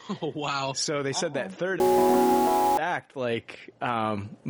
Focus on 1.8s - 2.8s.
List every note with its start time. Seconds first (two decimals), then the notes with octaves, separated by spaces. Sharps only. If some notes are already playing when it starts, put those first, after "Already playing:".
Already playing: B2 F#3 F#4 G#4 C#5
1.97 B3 E4
2.09 B3 C#4
2.22 E3
2.30 C#4
2.46 B3 E4